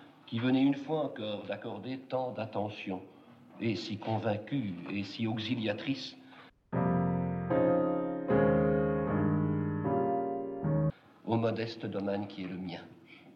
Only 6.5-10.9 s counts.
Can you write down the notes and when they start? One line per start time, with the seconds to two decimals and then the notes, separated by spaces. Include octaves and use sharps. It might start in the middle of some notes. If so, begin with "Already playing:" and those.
6.72 F2 C3 G3 A#3
7.50 C#3 F3 C4 D#4
8.28 D#2 C#3 G#3 C4
9.07 G2 D#3 G#3
9.84 C#3 G3 A#3 F4
10.62 D#2 D#3 G#3 C#4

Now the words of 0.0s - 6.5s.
qui venez une fois encore d'accorder tant d'attention, et si convaincu et si auxiliatrice,